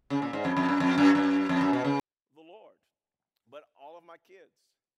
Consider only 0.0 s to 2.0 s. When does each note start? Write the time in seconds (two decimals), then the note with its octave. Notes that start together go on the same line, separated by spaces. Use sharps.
0.10 C#3
0.22 A#2
0.33 G#2
0.45 F2
0.57 F2
0.69 F#2
0.80 F2
0.98 F#2
1.15 F#2
1.49 F2
1.61 F#2
1.73 B2
1.85 C#3